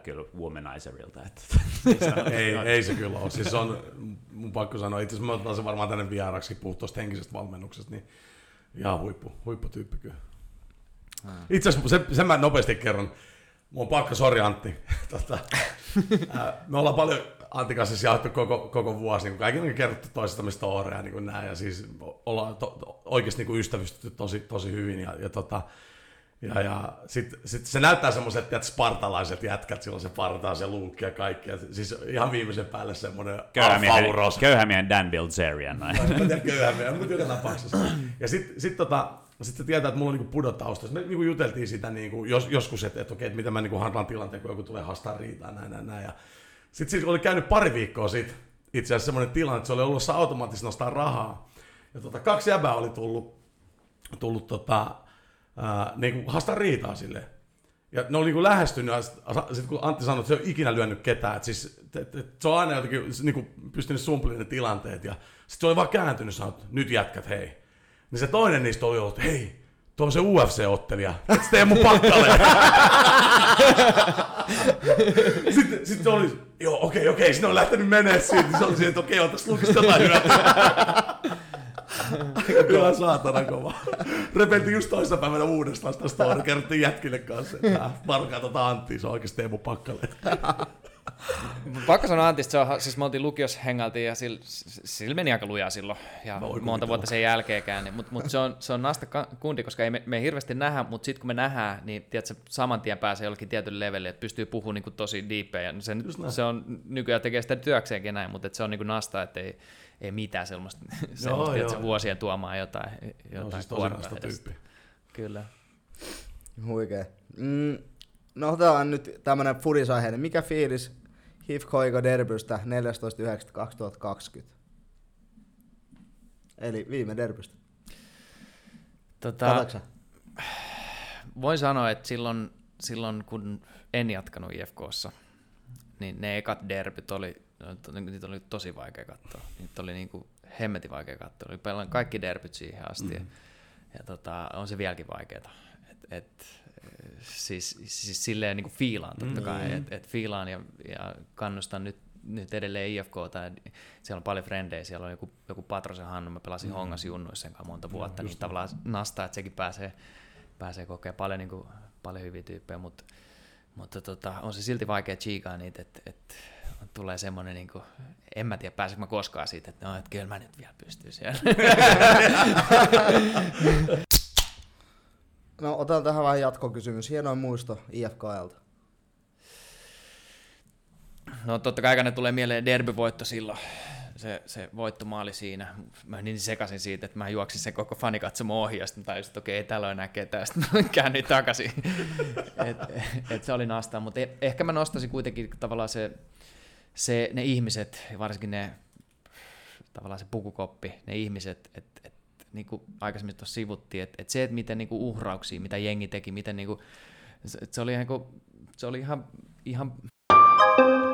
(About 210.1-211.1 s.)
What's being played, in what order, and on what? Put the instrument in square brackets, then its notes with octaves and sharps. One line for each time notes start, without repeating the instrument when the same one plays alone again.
[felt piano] D6
[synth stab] C5 D#5 G#5
C4